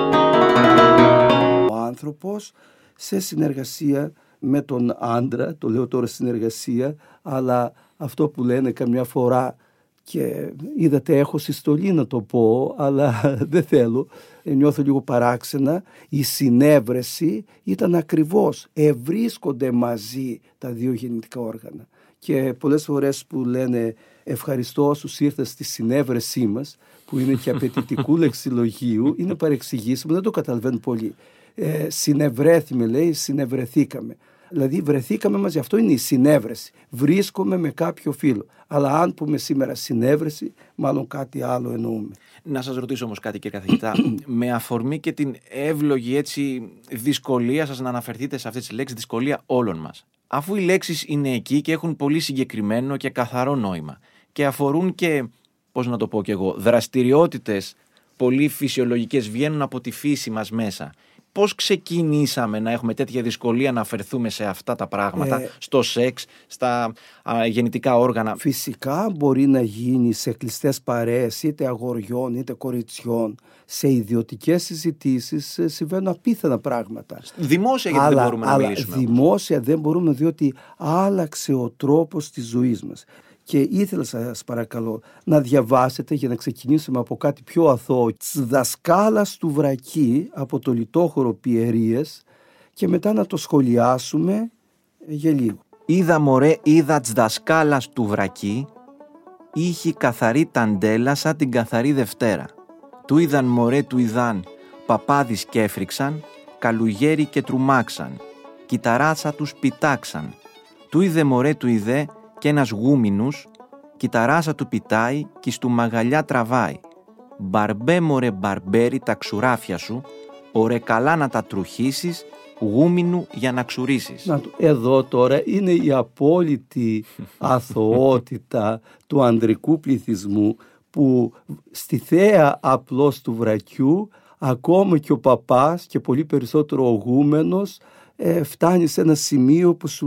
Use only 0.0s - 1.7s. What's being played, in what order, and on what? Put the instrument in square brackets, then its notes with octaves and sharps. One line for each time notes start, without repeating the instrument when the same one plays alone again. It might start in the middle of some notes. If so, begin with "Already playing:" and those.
Already playing: [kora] D#3 C#4 F#4 G#4
F#3 D#4
A#3 E4
F#4
E4
B2 F#4
E4
F#4
A#3 E4
B2 D#4
B2
C#4
F#3